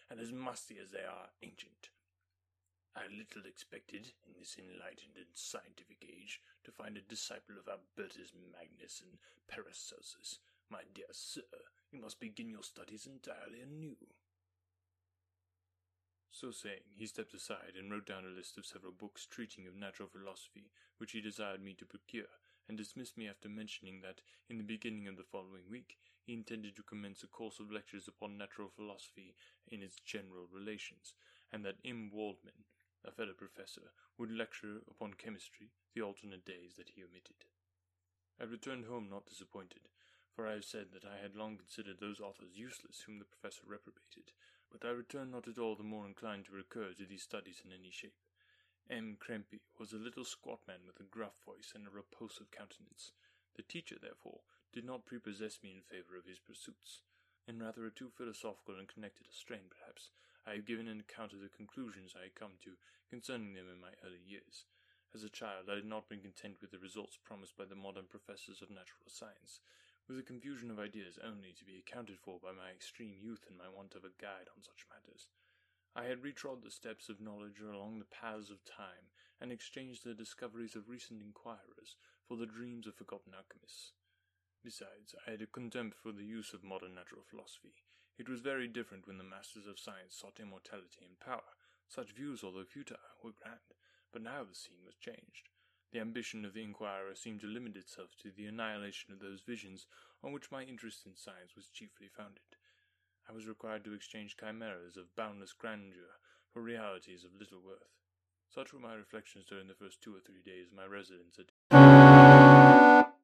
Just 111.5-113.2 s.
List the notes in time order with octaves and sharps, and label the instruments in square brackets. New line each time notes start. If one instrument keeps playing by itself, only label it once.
[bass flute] C#3 [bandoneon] B3 D4 [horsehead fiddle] C#4 F#4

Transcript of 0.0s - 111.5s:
and as musty as they are ancient? I little expected, in this enlightened and scientific age, to find a disciple of Albertus Magnus and Paracelsus. My dear sir, you must begin your studies entirely anew. So saying, he stepped aside and wrote down a list of several books treating of natural philosophy, which he desired me to procure, and dismissed me after mentioning that, in the beginning of the following week, he intended to commence a course of lectures upon natural philosophy in its general relations, and that M. Waldman, a fellow professor, would lecture upon chemistry the alternate days that he omitted. I returned home not disappointed, for I have said that I had long considered those authors useless whom the professor reprobated, but I returned not at all the more inclined to recur to these studies in any shape. M. Krempe was a little squat man with a gruff voice and a repulsive countenance. The teacher, therefore, did not prepossess me in favour of his pursuits. In rather a too philosophical and connected a strain, perhaps, I have given an account of the conclusions I had come to concerning them in my early years. As a child, I had not been content with the results promised by the modern professors of natural science, with a confusion of ideas only to be accounted for by my extreme youth and my want of a guide on such matters. I had retrod the steps of knowledge along the paths of time, and exchanged the discoveries of recent inquirers for the dreams of forgotten alchemists. Besides, I had a contempt for the use of modern natural philosophy. It was very different when the masters of science sought immortality and power. Such views, although futile, were grand, but now the scene was changed. The ambition of the inquirer seemed to limit itself to the annihilation of those visions on which my interest in science was chiefly founded. I was required to exchange chimeras of boundless grandeur for realities of little worth. Such were my reflections during the first two or three days of my residence at